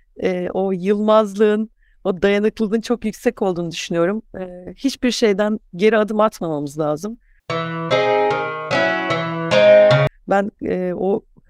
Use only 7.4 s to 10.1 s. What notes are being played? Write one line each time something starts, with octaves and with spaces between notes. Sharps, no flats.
E3
C4 D#4 G#4
D#3
F#3 C#4 E4
E3
G#3 C4 D#4
C#3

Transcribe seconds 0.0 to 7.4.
e, o yılmazlığın, o dayanıklılığın çok yüksek olduğunu düşünüyorum. E, hiçbir şeyden geri adım atmamamız lazım.